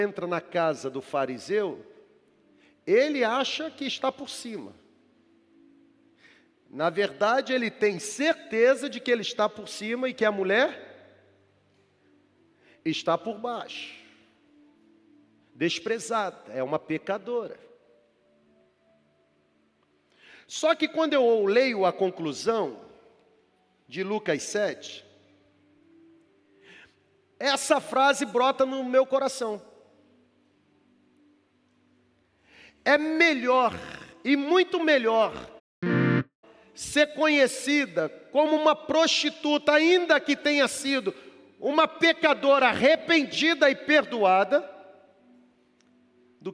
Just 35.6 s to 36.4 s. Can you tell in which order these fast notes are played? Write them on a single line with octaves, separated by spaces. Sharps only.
F3 A#3 D4 C3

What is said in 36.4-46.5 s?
ser conhecida como uma prostituta, ainda que tenha sido uma pecadora arrependida e perdoada, do